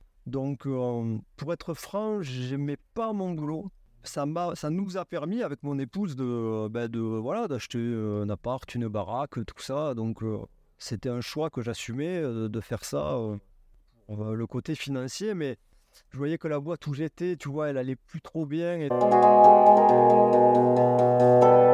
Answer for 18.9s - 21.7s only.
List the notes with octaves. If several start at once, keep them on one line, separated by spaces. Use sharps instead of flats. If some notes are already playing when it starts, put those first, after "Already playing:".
Already playing: B2 C5 D5
G#3
F#4 G#4
G#3
G#3 G4 A4
G#3
G#4 A#4
B2
G#3
B2
B2
B2
B2
B2
G3 A4 B4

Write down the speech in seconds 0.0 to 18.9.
Donc, euh, pour être franc, j'aimais pas mon boulot. Ça, ça nous a permis, avec mon épouse, de, ben, de voilà, d'acheter euh, un appart, une baraque, tout ça. Donc, euh, c'était un choix que j'assumais euh, de faire ça euh, euh, le côté financier, mais je voyais que la boîte où j'étais, tu vois, elle allait plus trop bien et